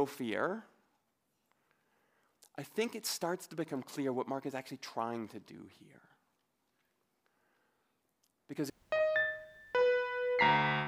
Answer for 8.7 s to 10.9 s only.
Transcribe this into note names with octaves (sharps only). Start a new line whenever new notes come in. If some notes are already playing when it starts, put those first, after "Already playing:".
D#5
A6
B4
D2 A#5 B6 C7